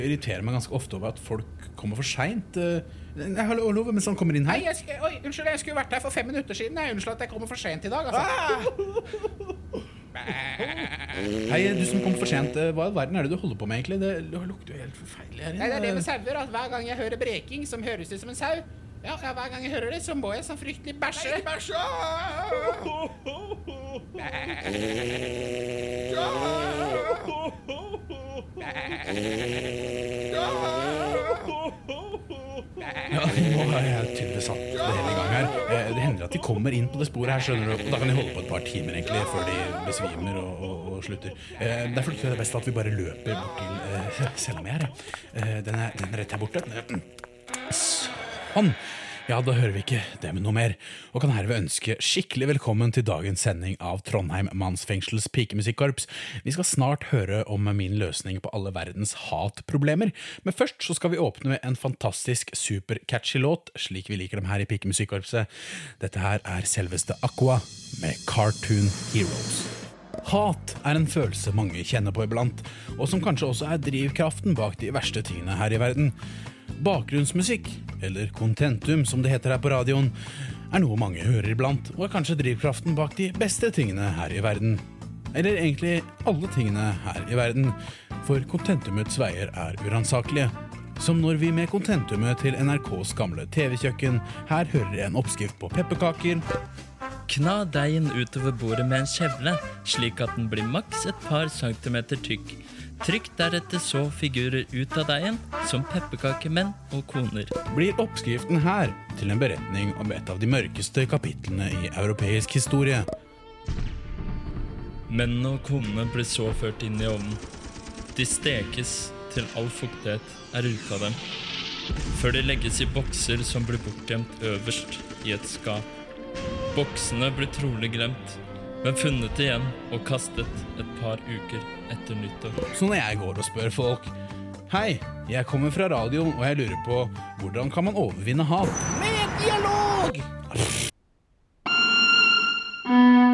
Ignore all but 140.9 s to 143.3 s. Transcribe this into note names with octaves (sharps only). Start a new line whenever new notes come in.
F6
B3